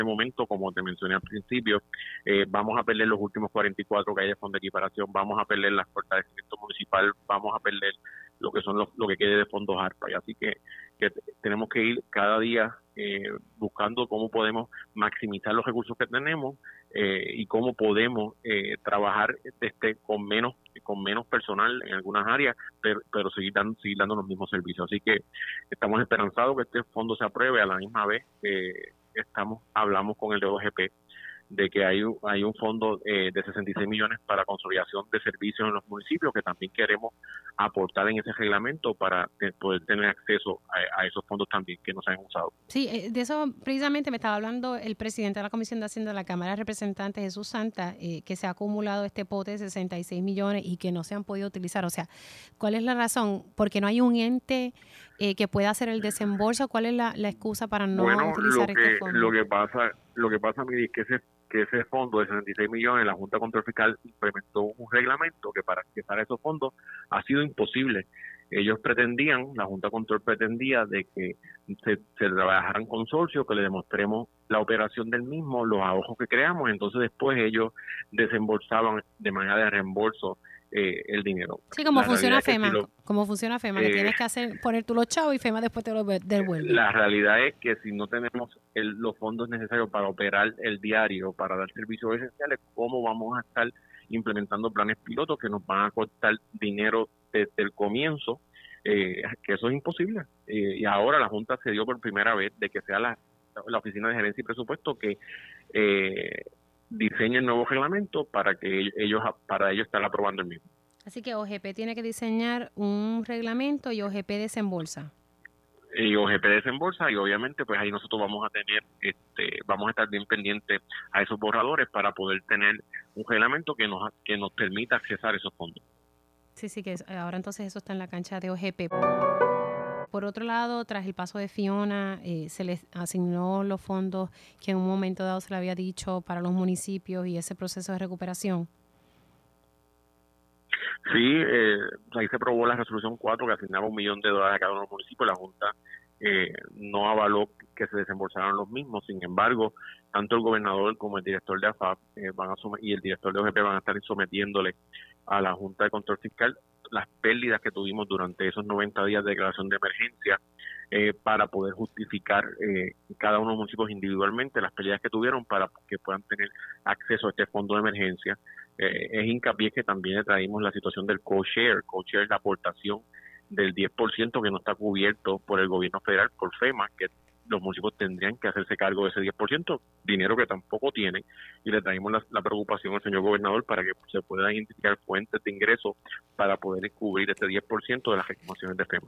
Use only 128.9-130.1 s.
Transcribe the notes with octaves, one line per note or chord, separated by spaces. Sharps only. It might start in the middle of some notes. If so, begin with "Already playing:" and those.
Already playing: G1 G2 F#3 B3 C#5 C#6
D5 D6
C#5 C#6
B4 B5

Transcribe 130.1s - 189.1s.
Por otro lado, tras el paso de Fiona, eh, se les asignó los fondos que en un momento dado se le había dicho para los municipios y ese proceso de recuperación. Sí, eh, ahí se aprobó la resolución 4 que asignaba un millón de dólares a cada uno de los municipios. La Junta eh, no avaló que se desembolsaran los mismos. Sin embargo, tanto el gobernador como el director de AFAP van a y el director de OGP van a estar sometiéndole a la Junta de Control Fiscal las pérdidas que tuvimos durante esos 90 días de declaración de emergencia eh, para poder justificar eh, cada uno de los municipios individualmente las pérdidas que tuvieron para que puedan tener acceso a este fondo de emergencia. Eh, es hincapié que también le traímos la situación del co-share. Co-share es la aportación del 10% que no está cubierto por el gobierno federal, por FEMA, que los municipios tendrían que hacerse cargo de ese 10%, dinero que tampoco tienen, y le traemos la, preocupación al señor gobernador para que se puedan identificar fuentes de ingresos para poder cubrir ese 10% de las reclamaciones de FEMA.